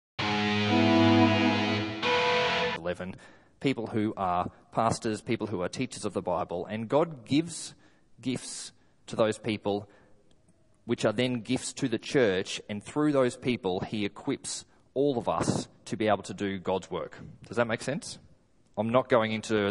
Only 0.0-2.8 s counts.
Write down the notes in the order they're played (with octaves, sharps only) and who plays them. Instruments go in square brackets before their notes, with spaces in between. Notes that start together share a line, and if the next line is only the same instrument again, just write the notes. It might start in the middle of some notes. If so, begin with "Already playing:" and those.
[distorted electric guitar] C2 G#2
[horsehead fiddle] B3 E4
[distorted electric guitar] F3 A3 [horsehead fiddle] B4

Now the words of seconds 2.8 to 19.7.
11, people who are pastors, people who are teachers of the Bible, and God gives gifts to those people which are then gifts to the church, and through those people, he equips all of us to be able to do God's work. Does that make sense? I'm not going into